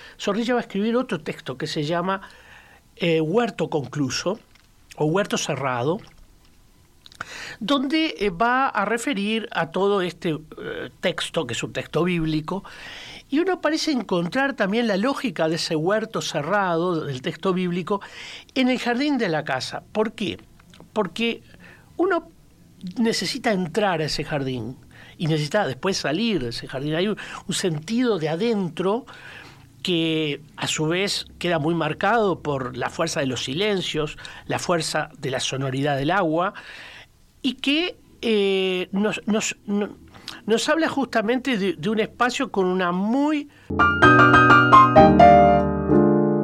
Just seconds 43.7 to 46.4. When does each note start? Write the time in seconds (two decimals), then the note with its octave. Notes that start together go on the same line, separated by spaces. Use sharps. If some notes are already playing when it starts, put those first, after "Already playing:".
Already playing: F2 D3 G#3
43.79 D6 F6
44.02 B2 B3 D4 D#6 G6
44.19 D6 F6
44.33 D#6 G6
44.50 D6 F6
44.72 C6 D#6
44.96 D#2 D3 G3 D#5 G5
45.19 D5 F5
45.89 D3 G#3 D4 F4